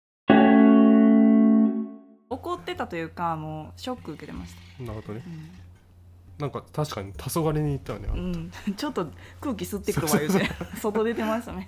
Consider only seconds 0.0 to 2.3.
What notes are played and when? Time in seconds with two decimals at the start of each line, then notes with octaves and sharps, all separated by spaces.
0.30 A3 C#4 F#4 C#5 G5